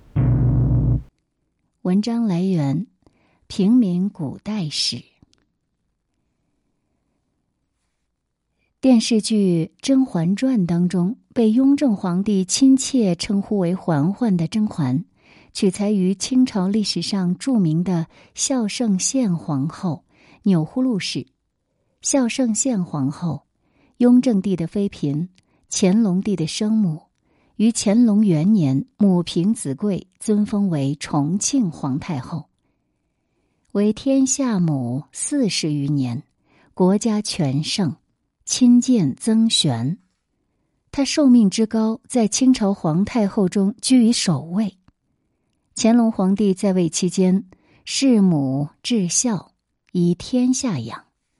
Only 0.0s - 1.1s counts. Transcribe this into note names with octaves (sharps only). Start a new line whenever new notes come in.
A#1 B2 D3